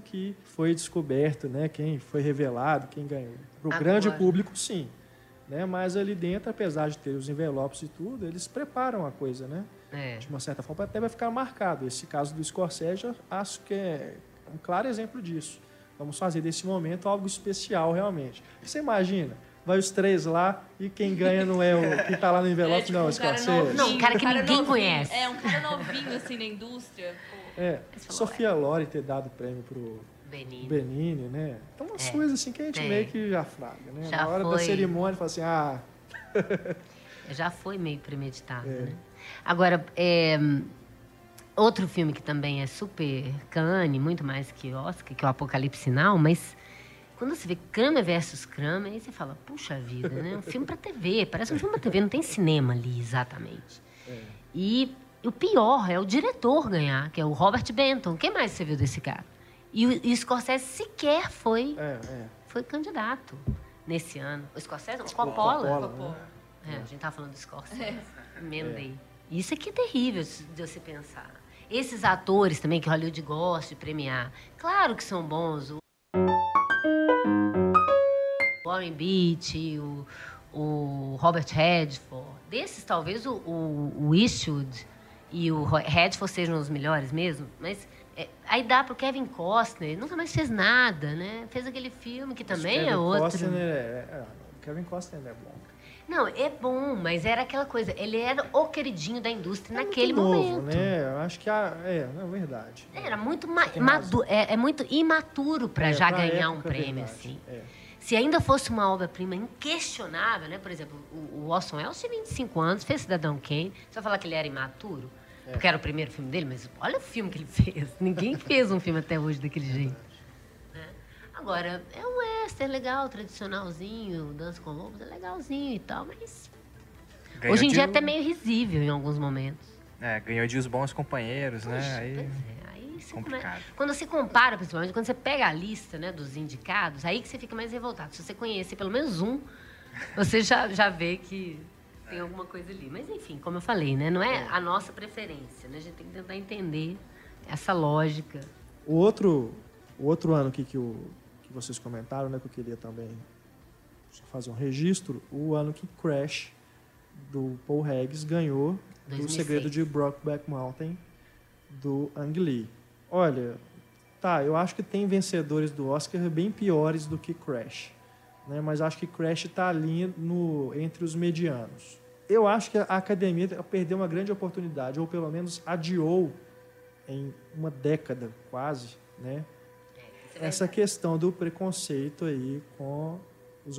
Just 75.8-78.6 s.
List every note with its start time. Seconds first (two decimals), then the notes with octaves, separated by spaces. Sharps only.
76.14 F#2
76.28 A5
76.55 C#6
76.70 G6
76.84 D#4
77.09 B4
77.24 G#2
77.54 F#2
77.74 D#6
77.88 C#5
78.40 C7